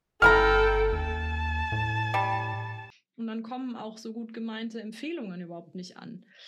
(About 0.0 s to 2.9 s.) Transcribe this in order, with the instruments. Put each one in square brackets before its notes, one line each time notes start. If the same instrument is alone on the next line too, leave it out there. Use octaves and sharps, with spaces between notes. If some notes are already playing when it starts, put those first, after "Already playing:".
[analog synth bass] G1 [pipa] C#4 E4 A#5 [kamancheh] A4 G5 [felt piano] F6
[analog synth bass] D#2 [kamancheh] A5
[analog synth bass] A2
[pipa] G3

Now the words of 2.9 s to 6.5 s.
Und dann kommen auch so gut gemeinte Empfehlungen überhaupt nicht an.